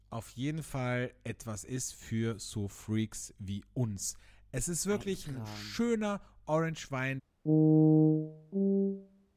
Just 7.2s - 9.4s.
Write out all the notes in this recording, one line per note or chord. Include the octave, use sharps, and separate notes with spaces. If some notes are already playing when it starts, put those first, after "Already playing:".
D#3
G3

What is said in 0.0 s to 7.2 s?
auf jeden Fall etwas ist für so Freaks wie uns. Es ist wirklich ein schöner Orange Wein,